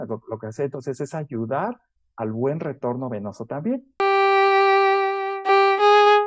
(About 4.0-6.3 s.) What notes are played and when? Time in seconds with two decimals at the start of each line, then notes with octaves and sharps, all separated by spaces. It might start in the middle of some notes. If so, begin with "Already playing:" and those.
Already playing: G4
5.46 G4
5.80 G#4